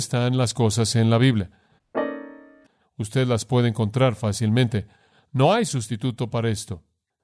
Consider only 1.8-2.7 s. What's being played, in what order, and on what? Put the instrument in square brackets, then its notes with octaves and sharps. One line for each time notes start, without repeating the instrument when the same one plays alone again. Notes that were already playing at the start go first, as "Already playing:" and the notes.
[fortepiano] A#3 C#4 D#4 A4 D5 D#5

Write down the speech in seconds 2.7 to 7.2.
Usted las puede encontrar fácilmente. No hay sustituto para esto.